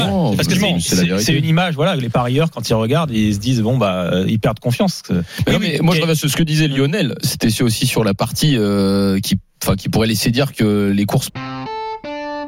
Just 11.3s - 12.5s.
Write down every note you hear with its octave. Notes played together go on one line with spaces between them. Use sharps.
C3
A4
D4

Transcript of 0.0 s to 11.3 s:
Non, Parce que une image, voilà, les parieurs quand ils regardent, ils se disent bon bah euh, ils perdent confiance. Mais non, mais moi je reviens sur ce que disait Lionel. C'était aussi sur la partie euh, qui enfin qui pourrait laisser dire que les courses